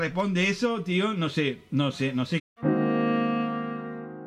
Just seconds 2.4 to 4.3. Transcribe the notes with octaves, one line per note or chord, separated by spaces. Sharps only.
D#3 G#3 A#3 C4 D#4 F#4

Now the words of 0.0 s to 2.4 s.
responde eso, tío, no sé, no sé, no sé